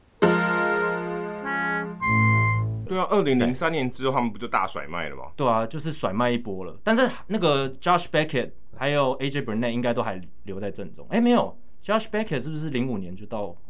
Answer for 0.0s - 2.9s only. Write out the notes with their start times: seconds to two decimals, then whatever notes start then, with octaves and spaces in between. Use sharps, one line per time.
0.22 F3 G#3 A#4
1.44 C#4
2.02 A1 A2 C6